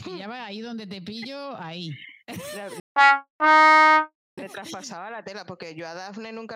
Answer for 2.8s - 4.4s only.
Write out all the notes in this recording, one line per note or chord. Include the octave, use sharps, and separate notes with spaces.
C#4
D#4